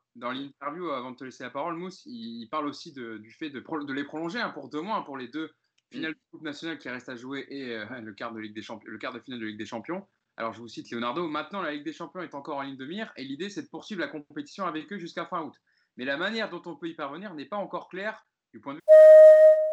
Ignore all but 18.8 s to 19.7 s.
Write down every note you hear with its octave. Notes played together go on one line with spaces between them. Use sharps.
D#5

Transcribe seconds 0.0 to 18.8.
dans, l'interview, avant de te laisser la parole, Mousse, il, parle aussi du fait de, de les prolonger hein, pour deux mois, pour les deux finale de Coupe nationale qui reste à jouer et euh, le, quart de Ligue des Champions, le quart de finale de Ligue des Champions. Alors je vous cite Leonardo, maintenant la Ligue des Champions est encore en ligne de mire et l'idée c'est de poursuivre la compétition avec eux jusqu'à fin août. Mais la manière dont on peut y parvenir n'est pas encore claire du point de